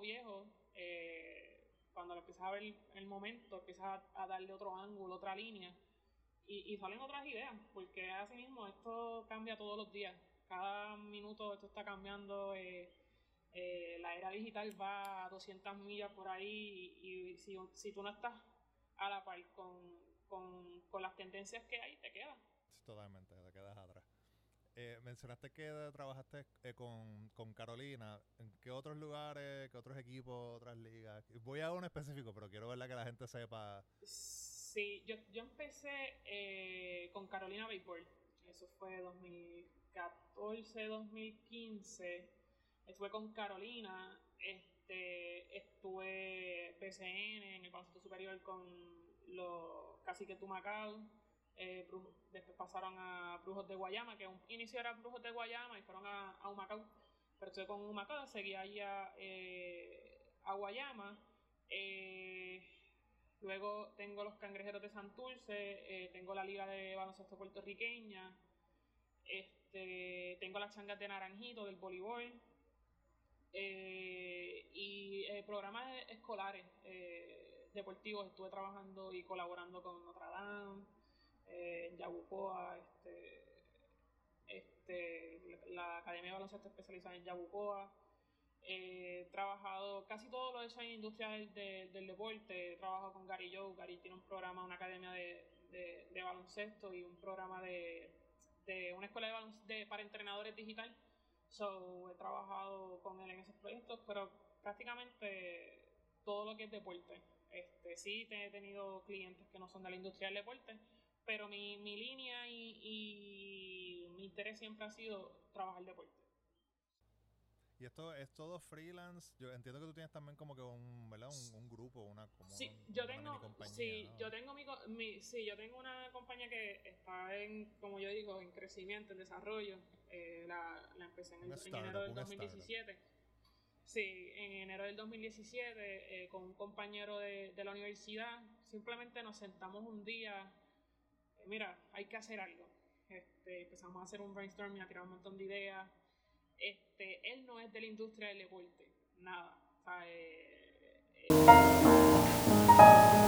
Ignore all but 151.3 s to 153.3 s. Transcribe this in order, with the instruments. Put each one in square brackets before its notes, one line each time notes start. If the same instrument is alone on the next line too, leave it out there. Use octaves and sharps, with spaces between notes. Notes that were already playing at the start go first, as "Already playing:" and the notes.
Already playing: [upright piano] F1 D#2 D#3
F1 F5 A#5
D#2 D#3
A#1
G#2 G#3
A#5
A#1 D#5 G#5
G#3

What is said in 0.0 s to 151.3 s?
viejo. Eh, cuando lo empiezas a ver el momento, empiezas a, darle otro ángulo, otra línea, y, salen otras ideas, porque así mismo esto cambia todos los días. Cada minuto esto está cambiando. Eh, eh, la era digital va a 200 millas por ahí y, si, si, tú no estás a la par con, con, con las tendencias que hay, te quedas. Totalmente, te quedas atrás. Eh, mencionaste que trabajaste eh, con, Carolina. ¿En qué otros lugares, qué otros equipos, otras ligas? Voy a uno específico, pero quiero verla que la gente sepa. Sí, yo, yo empecé eh, con Carolina Baseball. Eso fue 2014, 2015. Estuve con Carolina. Este, estuve PCN en el baloncesto superior con los caciques Tumacao. Eh, después pasaron a Brujos de Guayama, que un inicio era Brujos de Guayama y fueron a, a Humacao. Pero estuve con Humacao, seguí ahí a, eh, Guayama. Eh, luego tengo los Cangrejeros de Santurce, tengo la Liga de Baloncesto Puertorriqueña, este, tengo las Changas de Naranjito del voleibol y programas escolares deportivos. Estuve trabajando y colaborando con Notre Dame, en Yabucoa, este, este, la Academia de Baloncesto especializada en Yabucoa. He trabajado, casi todo lo he hecho en industria del, del, deporte. He trabajado con Gary Joe. Gary tiene un programa, una academia de, de, baloncesto y un programa de, de una escuela de, baloncesto para entrenadores digital. So, he trabajado con él en esos proyectos, pero prácticamente todo lo que es deporte. Este, sí, he tenido clientes que no son de la industria del deporte, pero mi, mi línea y, y mi interés siempre ha sido trabajar deporte. Y esto es todo freelance. Yo entiendo que tú tienes también como que un, ¿verdad? un, grupo, una como Sí, yo tengo sí, yo tengo mi, sí, yo tengo una compañía que está en como yo digo, en crecimiento, en desarrollo. Eh, la, la, empecé en, enero del 2017. Sí, en enero del 2017 eh, con un compañero de, de, la universidad, simplemente nos sentamos un día, mira, hay que hacer algo. Este, empezamos a hacer un brainstorming, a tirar un montón de ideas este, él no es de la industria del deporte, nada. Eh,